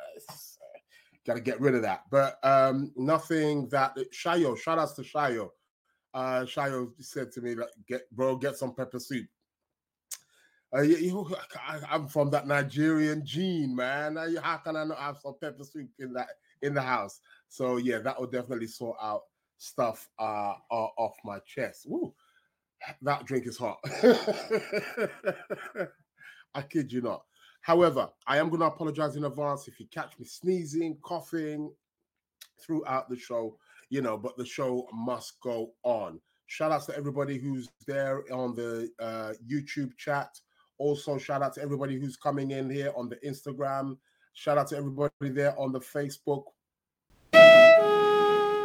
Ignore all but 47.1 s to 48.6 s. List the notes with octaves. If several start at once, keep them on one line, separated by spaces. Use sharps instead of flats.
E5
G#4